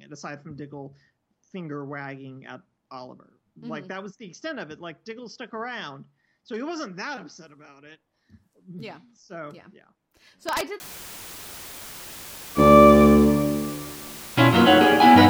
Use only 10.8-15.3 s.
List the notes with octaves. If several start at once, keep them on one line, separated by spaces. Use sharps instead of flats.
D2 D5
B2 C#4 D4 E4 F4
F#2 F#3 A#3 D4 F4 B4
A3 D#4 C#5 F#5
G4 G#4 D5
B3 D4 E4 G#5
G2 D#4 B4 F#5